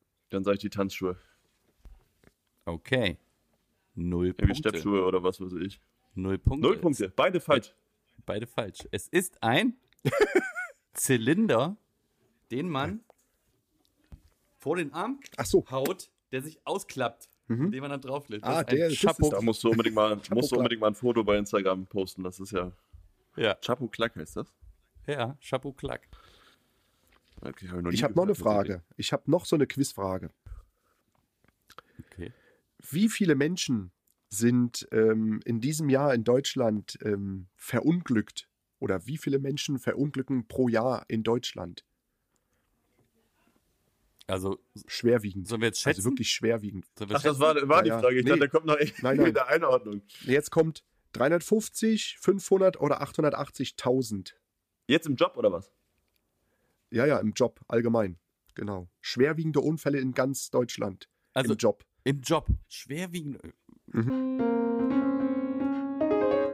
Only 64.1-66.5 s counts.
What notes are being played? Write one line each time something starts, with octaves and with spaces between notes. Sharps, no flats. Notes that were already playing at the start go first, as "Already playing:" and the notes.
Already playing: C4
A#3
C4
C#4
C4
C4
C#4
D#4
G#4
C5
C#5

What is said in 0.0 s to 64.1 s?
dann sage ich die Tanzschuhe. Okay. Null Irgendwie Punkte. Steppschuhe oder was weiß ich. Null Punkte. Null Punkte. Beide falsch. Beide falsch. Es ist ein Zylinder, den man vor den Arm Ach so. haut, der sich ausklappt, den man dann drauflegt. Ah, der- ist Chapeau. Da musst du unbedingt mal, musst du unbedingt mal ein Foto bei Instagram posten. Das ist ja. ja, Chapeau Clack heißt das. ja, Chapeau Clack. Okay, hab noch nie Ich habe noch eine Frage. Ich habe noch so eine Quizfrage. Okay. Wie viele Menschen sind ähm, in diesem Jahr in Deutschland ähm, verunglückt? Oder wie viele Menschen verunglücken pro Jahr in Deutschland? Also, Schwerwiegend. sollen wir jetzt schätzen? Also wirklich schwerwiegend. Wir Ach, das war, war die Ja. Frage. Ich Nee. dachte, da kommt noch echt Nein, nein. der Einordnung. Jetzt kommt 350, 500 oder 880.000. Jetzt im Job oder was? Ja, ja, im Job allgemein. Genau. Schwerwiegende Unfälle in ganz Deutschland. Also- Im Job. Im Job. Schwerwiegend.